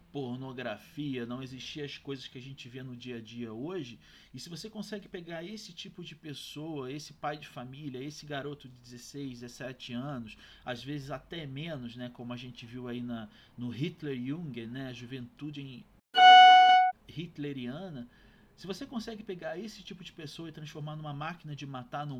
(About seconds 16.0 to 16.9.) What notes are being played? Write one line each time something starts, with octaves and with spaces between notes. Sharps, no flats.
F#5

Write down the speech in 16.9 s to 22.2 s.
hitleriana, se você consegue pegar esse tipo de pessoa e transformar numa máquina de matar, num